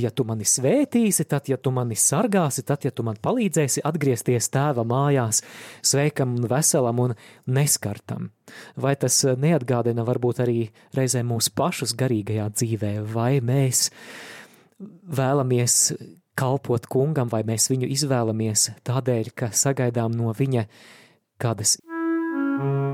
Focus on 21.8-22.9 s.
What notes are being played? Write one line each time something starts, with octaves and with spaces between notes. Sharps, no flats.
E4
C#4
C#3